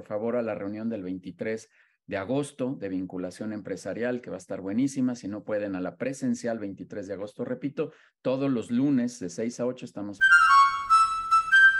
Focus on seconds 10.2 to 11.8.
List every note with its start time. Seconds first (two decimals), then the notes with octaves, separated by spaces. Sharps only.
10.21 G6
10.30 F6
10.40 E6
10.49 C#6
10.90 E6
11.31 E6
11.52 G6